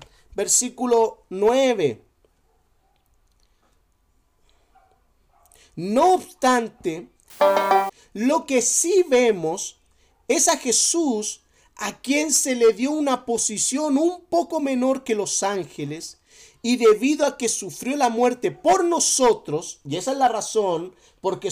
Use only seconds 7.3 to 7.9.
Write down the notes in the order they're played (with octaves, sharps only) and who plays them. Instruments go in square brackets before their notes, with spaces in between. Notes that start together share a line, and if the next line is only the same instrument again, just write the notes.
[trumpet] G3 [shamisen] D4
[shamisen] D#4
G4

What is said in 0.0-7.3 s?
versículo 9. No obstante,